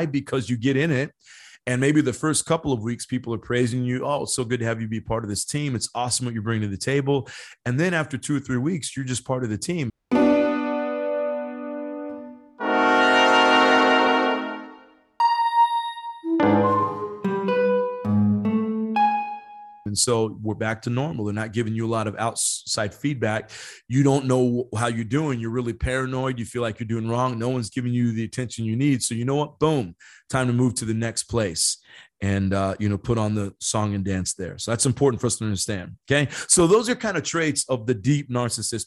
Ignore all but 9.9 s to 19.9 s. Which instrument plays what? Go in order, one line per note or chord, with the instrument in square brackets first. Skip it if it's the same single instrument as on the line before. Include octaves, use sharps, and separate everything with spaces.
[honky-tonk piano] B3 D4
[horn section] A3 C4 D#4 F#4 A#4
[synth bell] A#5
[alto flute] E4
[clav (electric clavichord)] G#2 D4 [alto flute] B4
[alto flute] C6
G#4
[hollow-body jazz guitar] G3
B4
G#2
A3
G#5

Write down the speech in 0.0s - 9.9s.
Because you get in it and maybe the first couple of weeks, people are praising you. Oh, it's so good to have you be part of this team. It's awesome what you bring to the table. And then after two or three weeks, you're just part of the team.